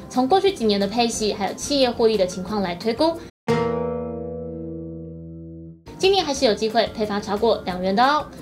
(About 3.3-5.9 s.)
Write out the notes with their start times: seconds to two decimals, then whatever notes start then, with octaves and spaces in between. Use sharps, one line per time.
3.48 E2 E3 A#3 A#4